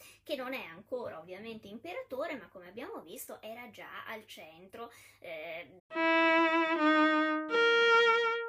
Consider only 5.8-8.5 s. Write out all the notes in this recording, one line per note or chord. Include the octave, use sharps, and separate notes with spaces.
E4
D#4
A#4